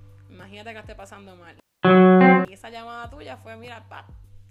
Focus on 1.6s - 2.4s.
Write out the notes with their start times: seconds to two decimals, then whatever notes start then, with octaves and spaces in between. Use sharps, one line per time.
1.85 F#3
2.21 C4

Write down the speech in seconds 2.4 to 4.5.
Y esa llamada tuya fue, mira, pa,